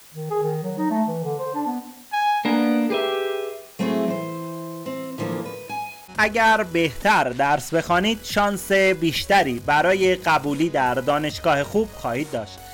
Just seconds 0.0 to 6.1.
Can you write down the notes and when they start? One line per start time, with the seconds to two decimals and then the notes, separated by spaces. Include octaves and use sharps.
0.14 D#3
0.30 G#4
0.43 D#3
0.63 F#3
0.78 D#4
0.91 A3
1.07 E3
1.24 D3
1.39 C5
1.54 D4
1.67 B3
2.13 G#5
2.45 A#3 B3 D4 A#4
2.90 G4 G#4 B4 E5
3.79 F#3 A3 C4 E4 F4 G#4
4.08 E3 C5
4.86 C4
5.18 D3 E3 F3 A3 A#3
5.45 B4
5.69 G#5